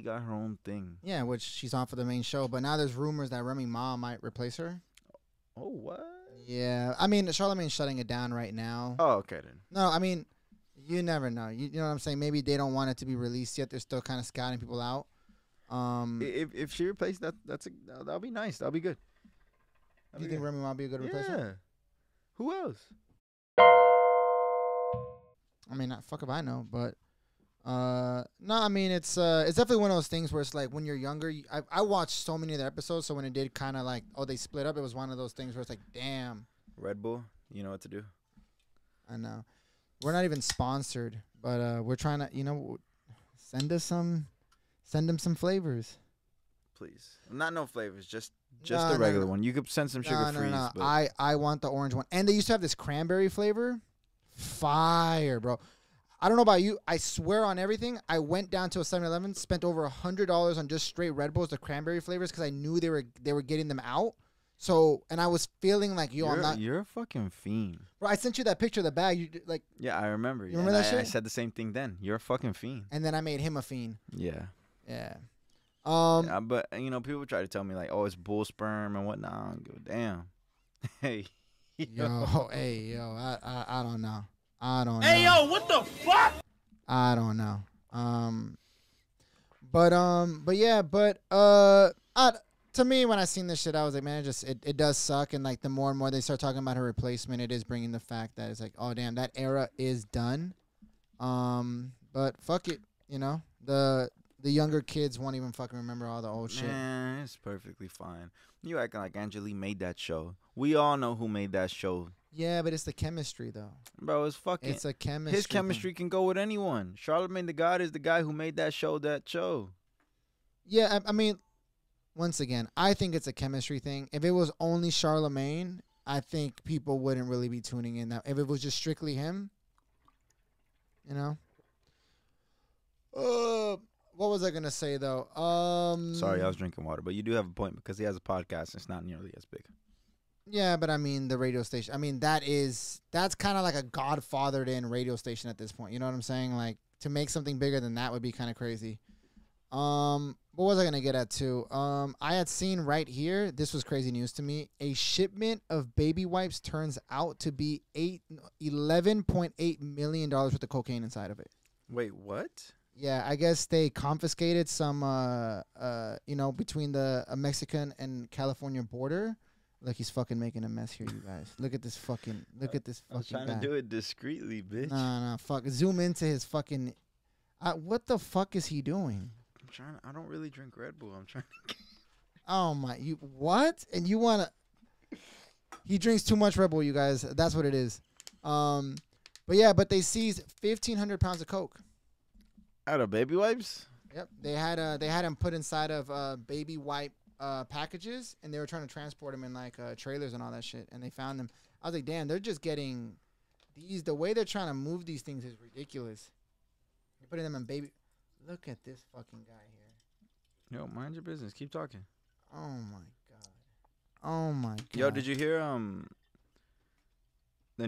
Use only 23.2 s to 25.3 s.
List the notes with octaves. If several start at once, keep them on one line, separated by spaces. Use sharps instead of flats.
B4 D#5 F5 A#5 C6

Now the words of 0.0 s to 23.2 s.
got her own thing. yeah, which she's on for the main show. But now there's rumors that Remy Ma might replace her. Oh what? Yeah, I mean Charlamagne's shutting it down right now. Oh okay then. No, I mean, you never know. You, you know what I'm saying? Maybe they don't want it to be released yet. They're still kind of scouting people out. Um, If if she replaced that, that's a, that'll, be nice. That'll be good. do That'll you be think Remy might be a good good. replacement? Yeah. Who else?